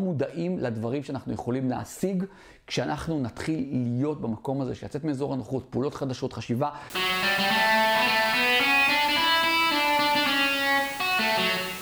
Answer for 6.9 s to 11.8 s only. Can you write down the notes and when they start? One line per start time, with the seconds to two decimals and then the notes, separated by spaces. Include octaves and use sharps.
6.96 F#3
7.23 G3
7.39 G3
7.51 A3
7.95 B3
8.06 A3
8.34 B3
8.61 C#4
8.89 D4
9.09 D4
9.17 E4
9.44 E4
9.72 D4
9.99 D4
10.15 D4
10.26 C#4
11.01 F#4
11.19 A3
11.37 F#3